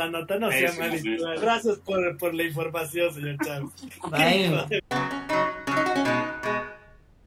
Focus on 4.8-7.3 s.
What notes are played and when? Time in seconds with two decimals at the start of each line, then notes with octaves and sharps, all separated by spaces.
4.91 C#3 F#3 B3
5.11 C#4
5.29 C#3 F#3 D#4
5.67 C#3 F#3 C#4
5.77 D#4
5.86 F#4
5.96 C#4
6.05 B2 G#3 D#4
6.43 B2 G#3